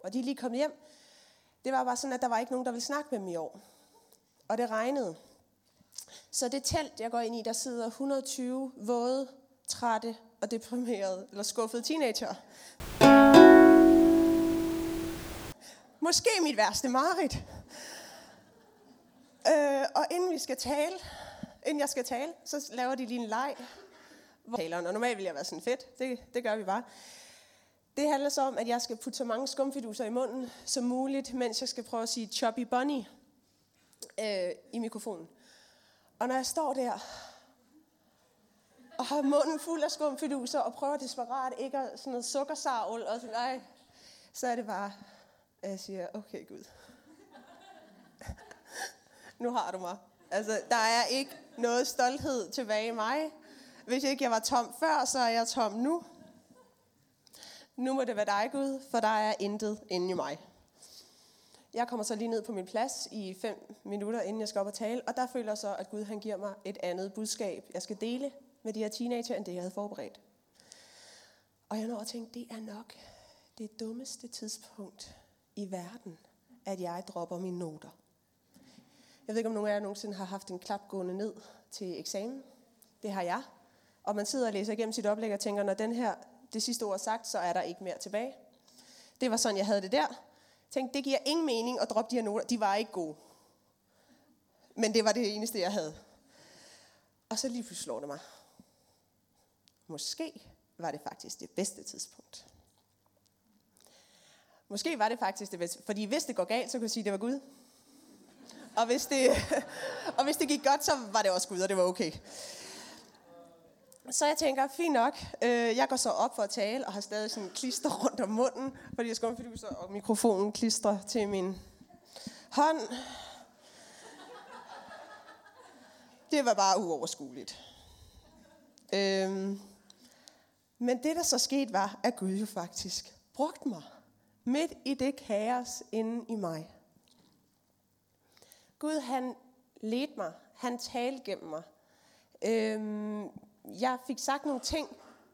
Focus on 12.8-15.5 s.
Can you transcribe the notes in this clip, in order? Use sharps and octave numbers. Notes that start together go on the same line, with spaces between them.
A3 C#4
E4 F#4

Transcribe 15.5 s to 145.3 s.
Måske mit værste mareridt. Øh, og inden vi skal tale, inden jeg skal tale, så laver de lige en leg. Hvor taleren, og normalt vil jeg være sådan fedt, det, det gør vi bare. Det handler så om, at jeg skal putte så mange skumfiduser i munden som muligt, mens jeg skal prøve at sige choppy bunny øh, i mikrofonen. Og når jeg står der og har munden fuld af skumfiduser og prøver desperat ikke at sådan noget sukkersavl og sådan, nej, så er det bare, at jeg siger, okay Gud, nu har du mig. Altså, der er ikke noget stolthed tilbage i mig. Hvis ikke jeg var tom før, så er jeg tom nu. Nu må det være dig, Gud, for der er intet inde i mig. Jeg kommer så lige ned på min plads i fem minutter, inden jeg skal op og tale, og der føler jeg så, at Gud han giver mig et andet budskab, jeg skal dele med de her teenager, end det jeg havde forberedt. Og jeg når at tænke, det er nok det dummeste tidspunkt i verden, at jeg dropper mine noter. Jeg ved ikke, om nogen af jer nogensinde har haft en klap gående ned til eksamen. Det har jeg. Og man sidder og læser igennem sit oplæg og tænker, når den her, det sidste ord er sagt, så er der ikke mere tilbage. Det var sådan, jeg havde det der. Jeg tænkte, det giver ingen mening at droppe de her noter. De var ikke gode. Men det var det eneste, jeg havde. Og så lige pludselig slår det mig. Måske var det faktisk det bedste tidspunkt. Måske var det faktisk det bedste. Fordi hvis det går galt, så kan jeg sige, at det var Gud. Og hvis det, og hvis det gik godt, så var det også Gud, og det var okay. Så jeg tænker, fint nok, øh, jeg går så op for at tale, og har stadig sådan klister rundt om munden, fordi jeg skal så og mikrofonen klistrer til min hånd. Det var bare uoverskueligt. Øhm, men det, der så skete, var, at Gud jo faktisk brugte mig midt i det kaos inde i mig. Gud, han ledte mig. Han talte gennem mig. Øhm, jeg fik sagt nogle ting,